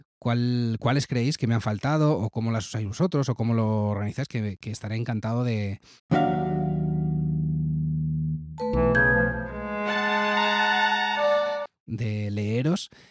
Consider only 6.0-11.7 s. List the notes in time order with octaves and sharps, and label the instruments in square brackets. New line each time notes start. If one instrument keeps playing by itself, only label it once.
[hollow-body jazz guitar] D#2 F#3 D4 F#4 E5 F5
[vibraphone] A3 B4 A5
[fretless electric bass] B1 [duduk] E3
[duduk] C#3 [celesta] G6 G#6
[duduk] F3
[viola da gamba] G#3
[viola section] F#5 A5
[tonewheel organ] A#5
[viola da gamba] D5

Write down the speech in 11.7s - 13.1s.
de leeros